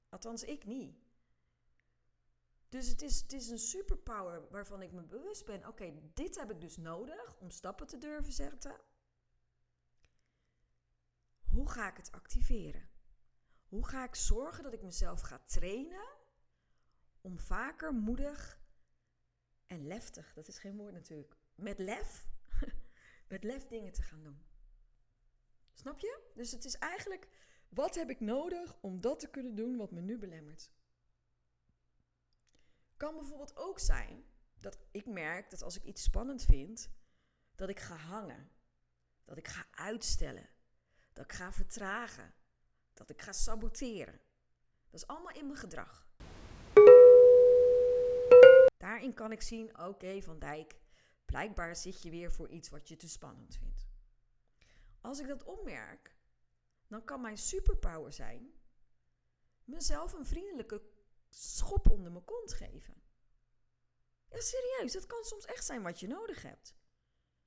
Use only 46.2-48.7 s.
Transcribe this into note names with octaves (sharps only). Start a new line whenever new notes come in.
G#4
B4
B4
C5